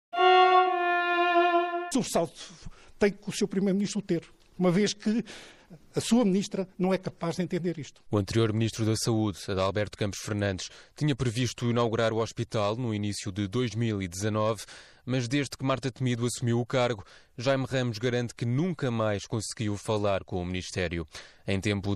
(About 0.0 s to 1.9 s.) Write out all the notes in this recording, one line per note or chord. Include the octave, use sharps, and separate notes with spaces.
F#4 F5
F4